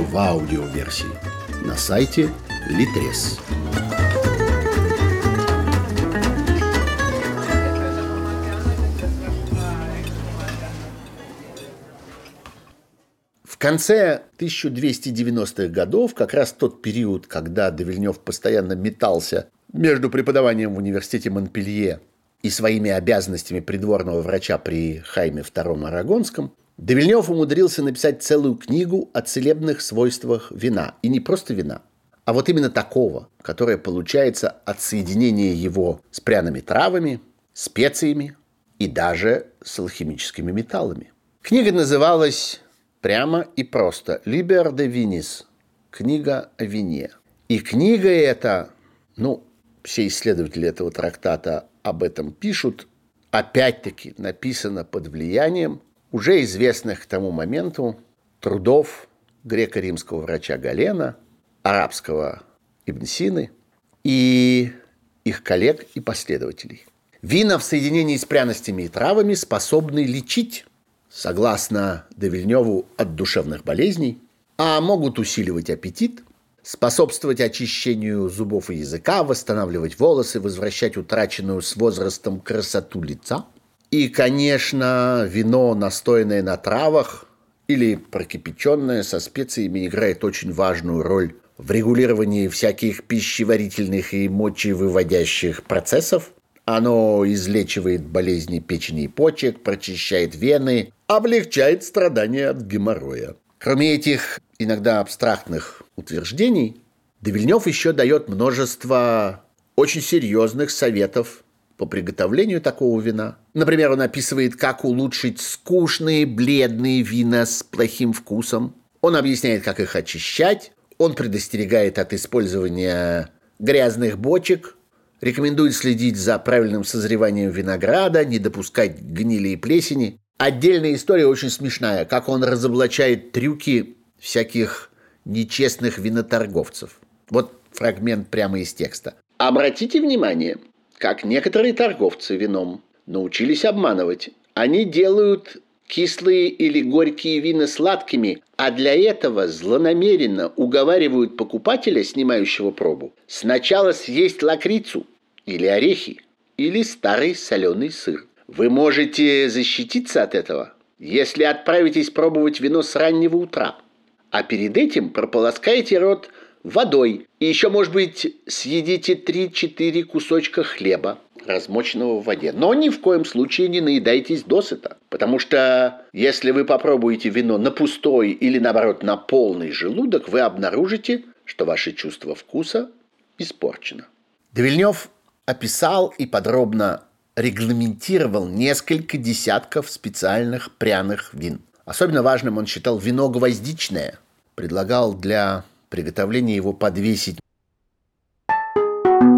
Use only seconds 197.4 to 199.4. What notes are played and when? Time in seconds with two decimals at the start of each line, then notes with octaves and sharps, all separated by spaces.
198.49 A5
198.76 G#4
199.05 F#4
199.21 B3